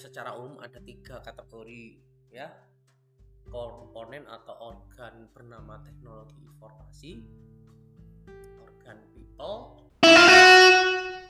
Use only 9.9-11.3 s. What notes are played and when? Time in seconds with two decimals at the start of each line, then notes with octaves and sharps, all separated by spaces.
10.03 E4
10.16 F4
10.28 F#4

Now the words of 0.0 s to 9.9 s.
secara umum ada tiga kategori ya komponen atau organ bernama teknologi informasi organ people